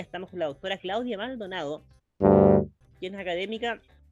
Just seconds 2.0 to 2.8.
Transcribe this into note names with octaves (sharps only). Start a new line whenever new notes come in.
D2 G2